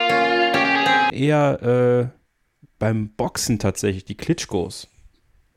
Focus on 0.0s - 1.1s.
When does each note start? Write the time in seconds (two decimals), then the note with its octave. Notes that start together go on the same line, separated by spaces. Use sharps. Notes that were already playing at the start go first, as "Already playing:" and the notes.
Already playing: A#3 F4
0.09 C#4
0.54 C#4 G4
0.65 G4
0.75 G#4
0.86 C4